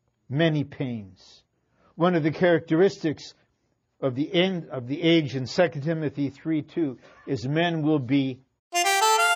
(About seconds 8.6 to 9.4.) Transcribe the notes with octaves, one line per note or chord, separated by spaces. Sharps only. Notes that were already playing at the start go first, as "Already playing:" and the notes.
F4
G4
A4
F5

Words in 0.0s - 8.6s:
many pains. One of the characteristics of the end of the age in 2 Timothy 3 2 is men will be